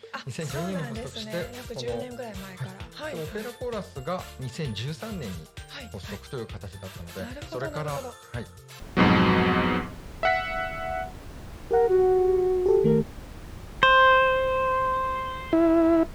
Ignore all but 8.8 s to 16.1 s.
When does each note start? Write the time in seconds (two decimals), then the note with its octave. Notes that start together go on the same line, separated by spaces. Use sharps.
8.97 F2 G#2 B2 F#3
10.23 E5 F#5 B6
11.71 G4 A#4 F#5
11.89 F#4
12.66 G4 A4
12.84 D#3 A3 G4 A#4
13.83 C5
15.53 E4